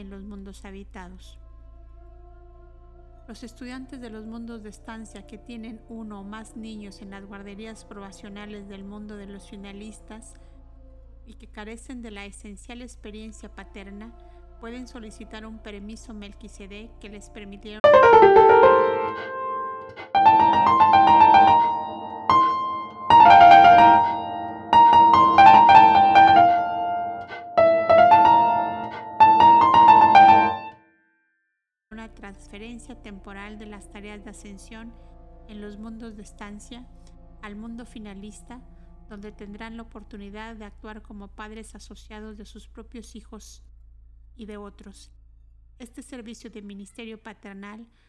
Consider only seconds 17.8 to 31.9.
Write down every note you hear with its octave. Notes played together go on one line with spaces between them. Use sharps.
D5
C5
A#4
A4
G4
A4
A#4
C5
G5
A5
A#5
A#5
C6
A5
G5
A#5
A5
G5
A#5
C6
A#5
A5
F5
G5
F5
G5
F5
A#5
A#5
A#5
C6
G5
A5
A#5
G5
A5
G5
G5
G5
F5
E5
E5
F5
A5
A#5
A5
A#5
C6
A#5
A5
A5
G5
A5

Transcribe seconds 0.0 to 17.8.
en los mundos habitados. Los estudiantes de los mundos de estancia que tienen uno o más niños en las guarderías probacionales del mundo de los finalistas y que carecen de la esencial experiencia paterna pueden solicitar un permiso Melquisedec que les permitirá